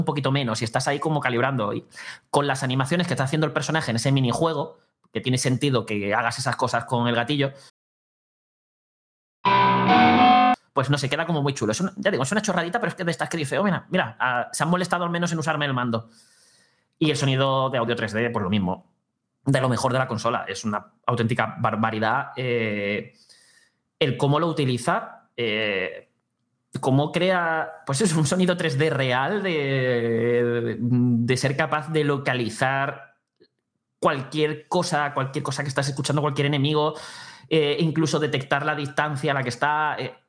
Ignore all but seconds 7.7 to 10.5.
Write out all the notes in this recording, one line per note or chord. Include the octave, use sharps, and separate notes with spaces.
B1 G3 B5
G2 A#3 C4 D#4 A#4 F#5
C4 F#5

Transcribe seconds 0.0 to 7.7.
un poquito menos, y estás ahí como calibrando. Y con las animaciones que está haciendo el personaje en ese minijuego, que tiene sentido que hagas esas cosas con el gatillo,